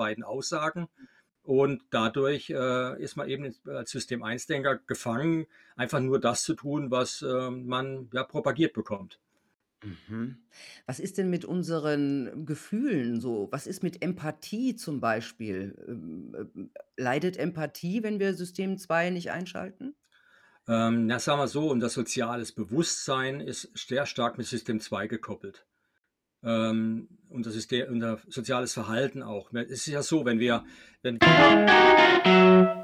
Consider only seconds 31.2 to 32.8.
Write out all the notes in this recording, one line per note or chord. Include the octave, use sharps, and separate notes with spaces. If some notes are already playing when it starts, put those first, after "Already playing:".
E3 E4 F4 F5
D4 G#4 D5
G#3
D#4 F#4 G4 F#5 G#5
F4 F#4
F#3 E5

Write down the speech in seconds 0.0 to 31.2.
beiden Aussagen. Und dadurch äh, ist man eben als System-1-Denker gefangen, einfach nur das zu tun, was äh, man ja propagiert bekommt. Mhm. Was ist denn mit unseren Gefühlen so? Was ist mit Empathie zum Beispiel? Ähm, äh, leidet Empathie, wenn wir System 2 nicht einschalten? Ähm, na, sagen wir so, unser soziales Bewusstsein ist sehr stark mit System 2 gekoppelt. Ähm, unser, System, unser soziales Verhalten auch. Es ist ja so, wenn wir, wenn